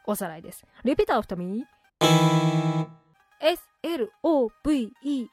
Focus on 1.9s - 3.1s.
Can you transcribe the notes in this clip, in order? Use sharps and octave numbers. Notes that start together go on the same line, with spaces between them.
D#3 E3 E4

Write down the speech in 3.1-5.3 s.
S-L-O-V-E-N-I-A